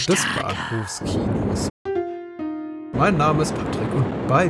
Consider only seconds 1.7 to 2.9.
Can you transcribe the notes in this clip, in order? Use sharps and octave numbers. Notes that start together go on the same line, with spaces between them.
G4
F4
D#4